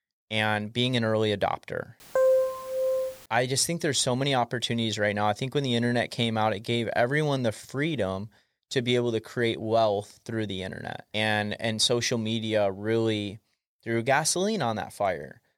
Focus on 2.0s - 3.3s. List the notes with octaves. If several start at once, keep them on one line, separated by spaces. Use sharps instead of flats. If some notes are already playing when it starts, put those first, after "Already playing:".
C5